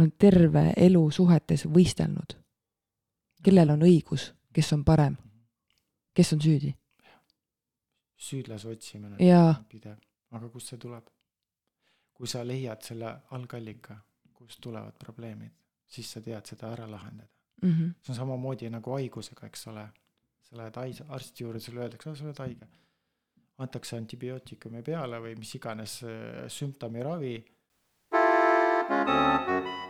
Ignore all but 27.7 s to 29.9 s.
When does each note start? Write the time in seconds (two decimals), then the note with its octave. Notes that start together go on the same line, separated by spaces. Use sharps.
28.13 E4 F4 G4 A4
28.89 G#3 C#4 F4
29.06 D2 C4 C#4 A4 A5 D#6
29.47 F#2 F#4
29.65 B5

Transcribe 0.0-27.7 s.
olen terve elu suhetes võistelnud. kellel on õigus, kes on parem, kes on süüdi? süüdlase otsimine on pidev, aga kust see tuleb? Kui sa leiad selle algallika, kust tulevad probleemid, siis sa tead seda ära lahendada mm. -hmm. see on samamoodi nagu haigusega, eks ole. sa lähed hais-, arsti juurde, sulle öeldakse, sa oled haige. antakse antibiootikumi peale või mis iganes äh, sümptomiravi,